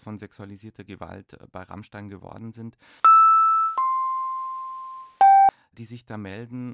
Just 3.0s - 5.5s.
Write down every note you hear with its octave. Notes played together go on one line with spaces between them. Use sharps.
E6
C6
G5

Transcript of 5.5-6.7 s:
die sich da melden.